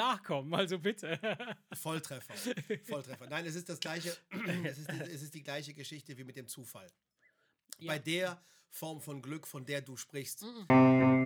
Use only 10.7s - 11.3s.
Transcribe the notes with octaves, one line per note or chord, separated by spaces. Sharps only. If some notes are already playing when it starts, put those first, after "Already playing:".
Already playing: C3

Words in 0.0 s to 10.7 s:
nachkommen. Also bitte. Volltreffer. Volltreffer. Nein, es ist das gleiche, es ist, die, es ist die gleiche Geschichte wie mit dem Zufall. Ja. Bei der Form von Glück, von der du sprichst.